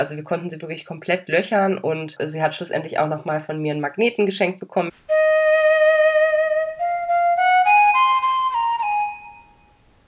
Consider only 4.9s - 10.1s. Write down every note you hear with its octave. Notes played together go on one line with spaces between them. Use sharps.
D#5
F5
F5
F#5
G#5
C6
C6
C6
A#5
A#5
G#5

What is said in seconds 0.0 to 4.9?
Also wir konnten sie wirklich komplett löchern und und sie hat schlussendlich auch nochmal von mir einen Magneten geschenkt bekommen.